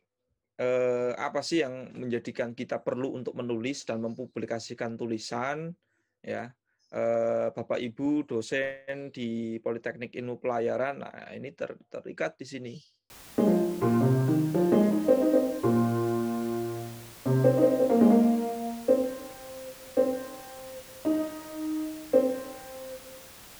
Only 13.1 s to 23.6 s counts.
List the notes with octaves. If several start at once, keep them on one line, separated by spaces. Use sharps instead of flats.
G#3
F3
A#2
C3
D#3
F3
G#3
D#4
C4
D#4
C4
A#2
C3
C4
D#4
C4
C4
A#3
G#3
A#3
C4
C4
D#4
C4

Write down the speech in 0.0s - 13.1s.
eh, apa sih yang menjadikan kita perlu untuk menulis dan mempublikasikan tulisan ya Eh, Bapak Ibu dosen di Politeknik Ilmu Pelayaran, nah ini ter, terikat di sini.